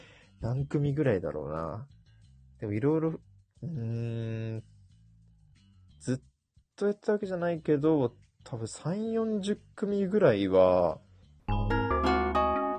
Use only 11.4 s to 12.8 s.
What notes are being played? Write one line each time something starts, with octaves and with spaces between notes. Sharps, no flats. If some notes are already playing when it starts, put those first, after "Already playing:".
D#1 G#2 G#5 B5
C4 A#4 G#6
D2 F#4 C5 D6
G#3 A#3 C4 F4 F#4 B5
F#4 D#5 G#5 D#6
C#4